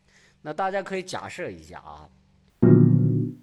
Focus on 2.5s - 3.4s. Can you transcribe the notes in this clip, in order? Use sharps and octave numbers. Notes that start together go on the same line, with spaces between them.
A#2 D3 D#3 F3 F#3 B3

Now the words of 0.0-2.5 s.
那大家可以假设一下啊，